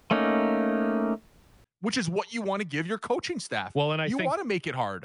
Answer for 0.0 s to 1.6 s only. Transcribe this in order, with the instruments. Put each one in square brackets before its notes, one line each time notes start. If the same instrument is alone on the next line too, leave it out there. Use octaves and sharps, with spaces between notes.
[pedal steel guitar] A3 A#3 C#4 D#4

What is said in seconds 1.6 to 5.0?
which is what you want to give your coaching staff. Well, and I you want to make it hard.